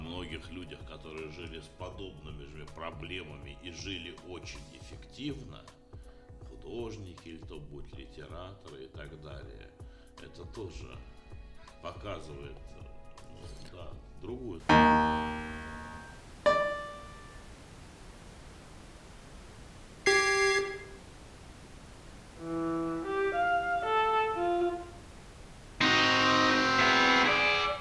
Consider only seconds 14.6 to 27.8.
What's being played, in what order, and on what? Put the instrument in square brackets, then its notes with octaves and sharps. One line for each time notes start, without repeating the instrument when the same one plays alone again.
[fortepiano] D#2
D5
[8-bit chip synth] G4 G#6 C7
[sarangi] E3
G4
F5
A4
F4
[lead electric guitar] C4 F#4 [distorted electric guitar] D#4
[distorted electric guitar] B3 E5
G#4 D5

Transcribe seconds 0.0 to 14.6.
многих людях, которые жили с подобными же проблемами и жили очень эффективно, художники или то будь литераторы и так далее, это тоже показывает ну, да, другую